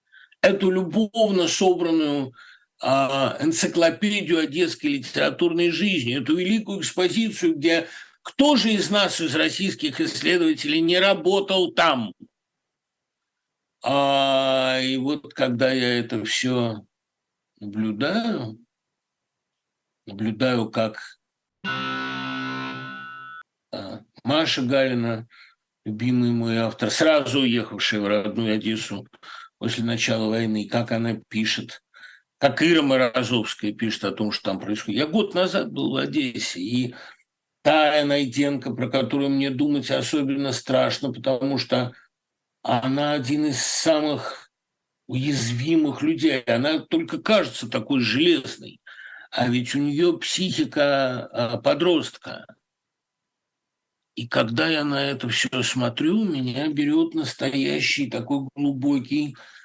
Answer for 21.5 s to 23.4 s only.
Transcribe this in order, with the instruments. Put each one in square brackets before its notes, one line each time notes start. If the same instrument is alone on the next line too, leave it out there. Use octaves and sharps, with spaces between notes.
[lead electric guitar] C3 G3 [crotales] E6 F#6 F7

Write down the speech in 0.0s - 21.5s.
эту любовно собранную а, энциклопедию одесской литературной жизни, эту великую экспозицию, где кто же из нас, из российских исследователей, не работал там? А, и вот когда я это все наблюдаю, наблюдаю, как